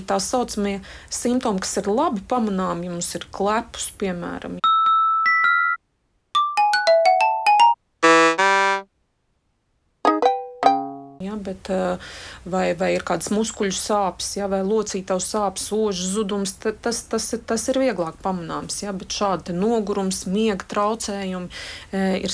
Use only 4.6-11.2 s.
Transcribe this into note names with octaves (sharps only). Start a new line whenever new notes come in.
E6
E6
B6
F6
D6
G#5
F#6
E5
F#5
A5
G#5
A#5
E3
G3
D#4 G#4
B4 G5
C#3 G5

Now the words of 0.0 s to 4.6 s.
tā saucamie simptomi, kas ir labi pamanāmi, ja mums ir klepus, piemēram,